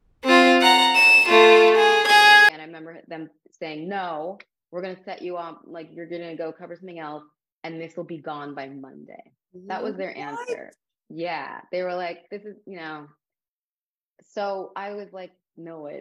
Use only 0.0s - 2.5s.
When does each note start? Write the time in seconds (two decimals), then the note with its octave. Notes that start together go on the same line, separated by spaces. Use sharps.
0.24 C4 F4
0.61 F#5 A#5
0.95 E7
1.29 A3 F4
1.77 G#4
2.08 G#4 G#6